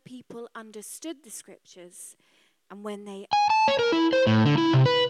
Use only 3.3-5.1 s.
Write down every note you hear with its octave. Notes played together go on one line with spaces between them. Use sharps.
G#5
A5
C#5
A#4
E4
C5
A2
D3
E4
C3
B4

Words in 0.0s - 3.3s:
people understood the scriptures and when they